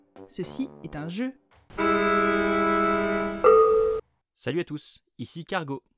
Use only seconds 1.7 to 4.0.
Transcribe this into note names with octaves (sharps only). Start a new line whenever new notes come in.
G3 G#3 E4
A4 B4